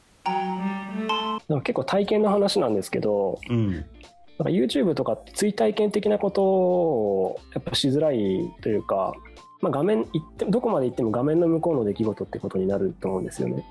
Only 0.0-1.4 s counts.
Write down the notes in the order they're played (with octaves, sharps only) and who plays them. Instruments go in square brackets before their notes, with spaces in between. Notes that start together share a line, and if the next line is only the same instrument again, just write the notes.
[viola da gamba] F#3 [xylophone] G5 A#5
[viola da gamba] G3
A3
[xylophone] A5 C6